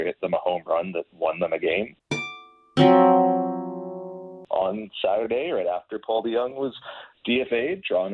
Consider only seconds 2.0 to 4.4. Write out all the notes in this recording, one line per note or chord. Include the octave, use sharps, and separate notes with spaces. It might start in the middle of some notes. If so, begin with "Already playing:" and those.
D6
F3 F#3 C4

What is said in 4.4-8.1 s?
on Saturday, right after Paul DeJong was DFA drawn